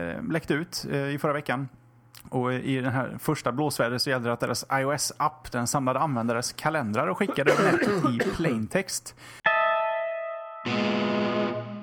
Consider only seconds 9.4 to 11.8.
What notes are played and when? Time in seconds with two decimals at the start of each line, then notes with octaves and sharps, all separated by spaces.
9.46 D#5 E5 A5
10.66 A#2 G#3 B3